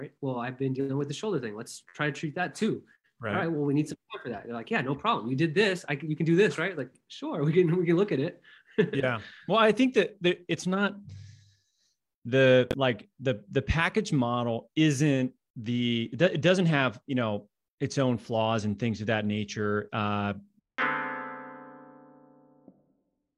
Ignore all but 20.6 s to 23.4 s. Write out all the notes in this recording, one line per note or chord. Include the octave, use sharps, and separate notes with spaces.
D3 G#3 B3 C4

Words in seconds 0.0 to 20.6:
right. Well i've been dealing with the shoulder thing. Let's try to treat that too Right. All right. Well, we need some time for that. They're like, yeah, no problem. You did this. I can, you can do this, right? Like, sure, we can we can look at it. yeah. Well, I think that the, it's not the like the the package model isn't the it doesn't have you know its own flaws and things of that nature. Uh,